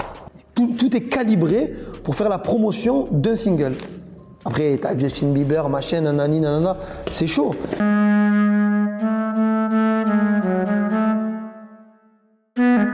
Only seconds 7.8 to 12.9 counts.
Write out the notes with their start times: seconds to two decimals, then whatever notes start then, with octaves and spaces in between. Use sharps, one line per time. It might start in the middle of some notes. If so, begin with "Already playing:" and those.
Already playing: G#3
8.99 A3
9.35 A3
9.70 A3
10.06 G#3
10.42 F#3
10.66 G#3
10.90 A3
12.57 B3
12.77 G#3